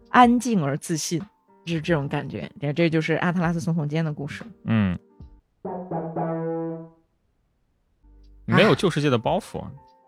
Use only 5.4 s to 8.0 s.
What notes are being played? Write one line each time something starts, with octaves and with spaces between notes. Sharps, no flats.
F#3
E3
E3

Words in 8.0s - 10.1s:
没有旧世界的包袱。